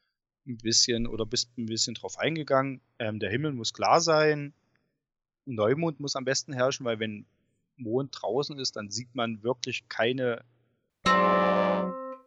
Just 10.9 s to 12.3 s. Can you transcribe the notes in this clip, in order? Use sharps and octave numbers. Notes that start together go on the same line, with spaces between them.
E2 G#2 F#3 C4 D5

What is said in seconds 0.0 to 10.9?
ein bisschen oder bist ein bisschen drauf eingegangen. Ähm, der Himmel muss klar sein. Neumond muss am besten herrschen, weil wenn Mond draußen ist, dann sieht man wirklich keine